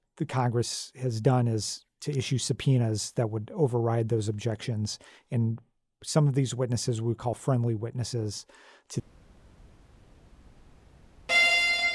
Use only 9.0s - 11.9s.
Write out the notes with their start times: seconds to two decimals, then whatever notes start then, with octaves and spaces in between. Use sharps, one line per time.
11.29 F5